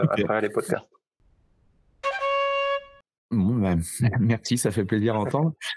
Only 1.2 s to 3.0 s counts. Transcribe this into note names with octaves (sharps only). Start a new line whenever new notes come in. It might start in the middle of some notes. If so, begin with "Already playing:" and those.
C#5
G5
C#5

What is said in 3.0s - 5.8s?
Ben, merci, ça fait plaisir à entendre.